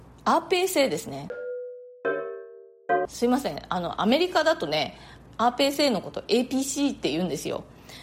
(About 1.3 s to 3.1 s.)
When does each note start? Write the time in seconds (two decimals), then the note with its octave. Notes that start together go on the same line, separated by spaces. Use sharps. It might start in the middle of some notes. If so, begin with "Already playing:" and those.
Already playing: B4 D5
2.05 G4 A#4 C#5 E5
2.89 F#4 A4 C#5 F5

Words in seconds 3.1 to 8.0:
すいません。あのアメリカだとね RPSA のこと APC って言うんですよ。